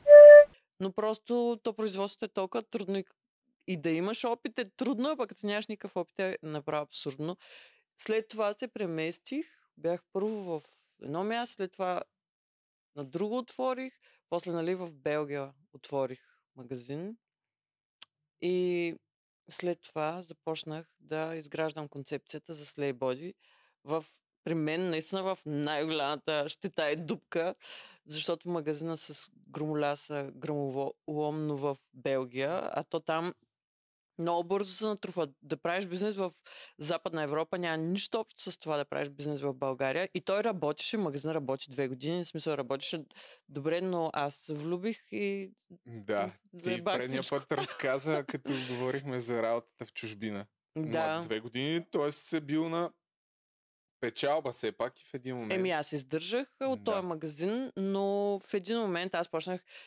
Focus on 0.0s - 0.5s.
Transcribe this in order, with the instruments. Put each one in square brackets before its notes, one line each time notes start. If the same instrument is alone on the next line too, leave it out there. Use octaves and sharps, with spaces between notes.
[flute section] D5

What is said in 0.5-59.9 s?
но просто то производството е толкова трудно и, и да имаш опит е трудно, а пък като нямаш никакъв опит е направо абсурдно. След това се преместих. Бях първо в едно място, след това на друго отворих, после нали в Белгия отворих магазин. И след това започнах да изграждам концепцията за Body в при мен наистина в най-голямата щета и дупка, защото магазина с громоляса громоломно в Белгия, а то там много бързо се натрупват. Да правиш бизнес в Западна Европа няма нищо общо с това да правиш бизнес в България. И той работеше, магазин работи две години, в смисъл работеше добре, но аз се влюбих и Да, ти предния път разказа, като говорихме за работата в чужбина. Да. Но две години, т.е. се бил на печалба все пак и в един момент. Еми аз издържах от Да. този магазин, но в един момент аз почнах